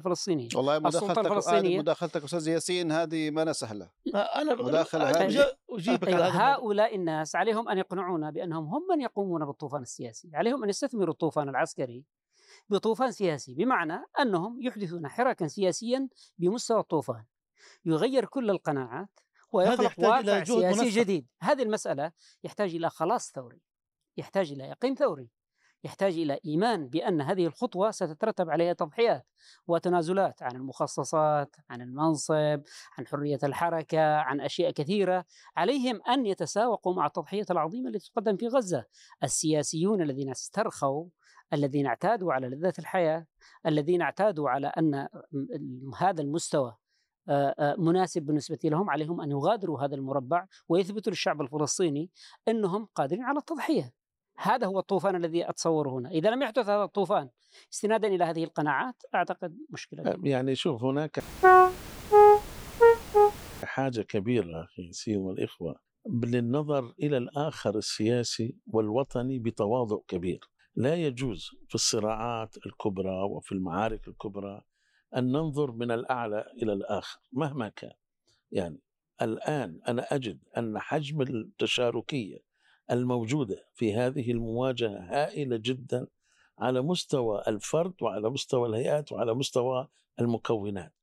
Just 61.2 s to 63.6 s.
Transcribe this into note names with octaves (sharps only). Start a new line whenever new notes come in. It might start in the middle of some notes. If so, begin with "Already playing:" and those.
F#4
G#4
A#4
G#4